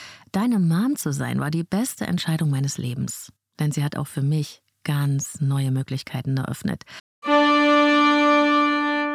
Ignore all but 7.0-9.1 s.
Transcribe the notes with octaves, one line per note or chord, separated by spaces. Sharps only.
D4 D5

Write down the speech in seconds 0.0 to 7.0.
Deine Mom zu sein war die beste Entscheidung meines Lebens, denn sie hat auch für mich ganz neue Möglichkeiten eröffnet.